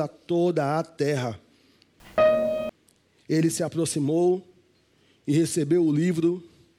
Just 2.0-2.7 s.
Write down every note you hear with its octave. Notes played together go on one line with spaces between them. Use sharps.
D#5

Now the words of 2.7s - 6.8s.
Ele se aproximou e recebeu o livro